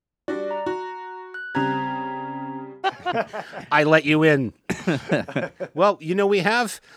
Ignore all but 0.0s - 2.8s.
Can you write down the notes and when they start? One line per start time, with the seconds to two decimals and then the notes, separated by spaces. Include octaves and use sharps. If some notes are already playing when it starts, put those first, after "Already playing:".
0.28 G3 D4 F#4 D5
0.51 A#5
0.66 F#4
1.34 F#6
1.55 C#3 G3 C4 A#5 G#6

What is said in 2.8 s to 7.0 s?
I let you in. well, you know, we have.